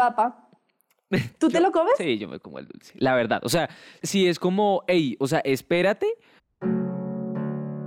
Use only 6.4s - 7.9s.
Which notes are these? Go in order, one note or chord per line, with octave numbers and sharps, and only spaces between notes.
D2 C#3 F#3 A3 F#4
D2 D3 A3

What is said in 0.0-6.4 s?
papá. ¿Tú te lo comes? Sí, yo me como el dulce, la verdad. O sea, si es como, hey, o sea, espérate